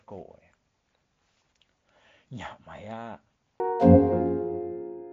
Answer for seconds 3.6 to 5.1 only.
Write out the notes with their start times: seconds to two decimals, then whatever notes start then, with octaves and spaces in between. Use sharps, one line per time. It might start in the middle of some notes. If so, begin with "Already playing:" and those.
Already playing: F#4 A#4
3.81 F#2 F3 A#3 G#4 C5
4.12 F4 G#4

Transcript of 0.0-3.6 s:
ko ya. Maya